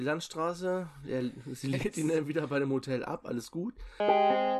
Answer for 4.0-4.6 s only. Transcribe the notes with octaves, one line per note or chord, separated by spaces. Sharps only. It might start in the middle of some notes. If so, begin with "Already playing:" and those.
Already playing: G#3
G4
C4